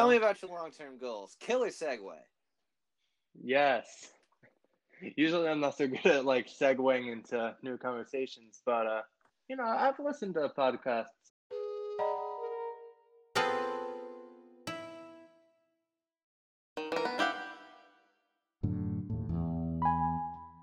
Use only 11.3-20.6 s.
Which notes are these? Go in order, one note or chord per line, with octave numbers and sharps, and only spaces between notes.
G#4 B4
D5 D#5 F#5 G5 A#5 B5
A#4
B3 C4 F4 G#4 A4 B4
E4
D#3
E3 A#4
B3
D4 E4 G4 F5 F#5
F#2 A2 D3
D#2 A2
E2
G#5 B5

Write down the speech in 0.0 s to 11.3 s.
Tell me about your long term goals. Killer segue. Yes. Usually I'm not so good at like segueing into new conversations, but uh, you know, I've listened to podcasts,